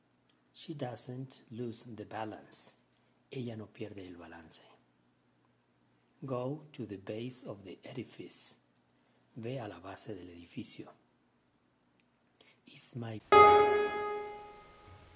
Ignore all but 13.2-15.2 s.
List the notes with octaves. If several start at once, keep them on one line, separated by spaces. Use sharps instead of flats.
G#4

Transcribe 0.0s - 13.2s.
She doesn't lose the balance. Ella no pierde el balance. Go to the base of the edifice. Ve a la base del edificio. Is my